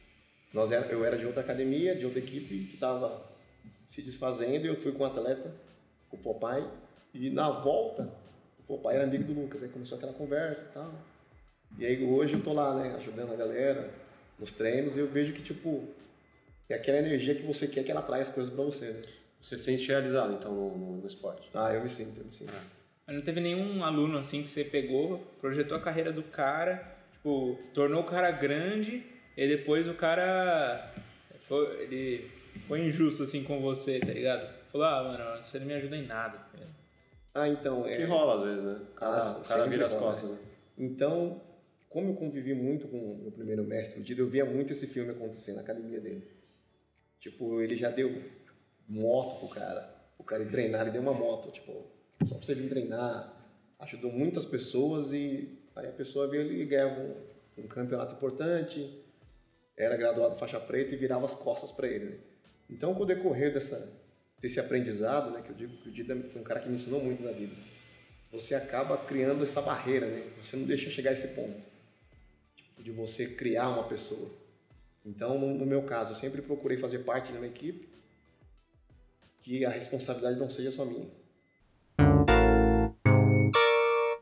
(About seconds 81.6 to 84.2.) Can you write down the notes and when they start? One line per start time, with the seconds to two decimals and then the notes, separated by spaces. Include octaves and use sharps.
81.99 C#2 F#2 D3
82.28 A1 A2 F#4 A#4 F5 A5
83.05 G#2 C3 C#7
83.53 A#4 D5 C#6 D6 E6